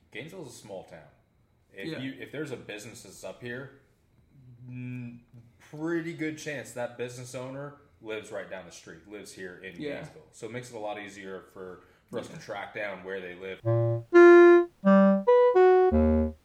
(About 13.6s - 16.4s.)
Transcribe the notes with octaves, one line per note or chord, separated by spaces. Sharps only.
A#2
F4
G3
B4
F#4
D#2